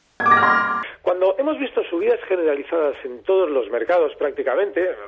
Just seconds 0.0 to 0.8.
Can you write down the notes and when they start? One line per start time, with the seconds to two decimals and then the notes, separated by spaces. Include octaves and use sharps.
0.20 G#6
0.26 D6
0.31 A#6
0.37 F6
0.43 C6